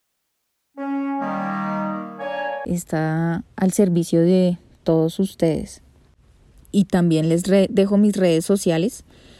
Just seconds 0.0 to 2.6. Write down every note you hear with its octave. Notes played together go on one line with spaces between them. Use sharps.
C#4
D#3 G3 A#3
A#3 D4 C#5 G#5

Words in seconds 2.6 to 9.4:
está al servicio de todos ustedes. Y también les dejo mis redes sociales.